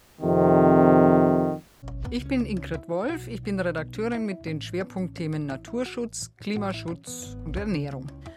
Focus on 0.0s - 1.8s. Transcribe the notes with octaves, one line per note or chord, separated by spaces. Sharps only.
F2 C3 D#3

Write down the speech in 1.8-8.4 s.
Ich bin Ingrid Wolf, ich bin Redakteurin mit den Schwerpunktthemen Naturschutz, Klimaschutz und Ernährung.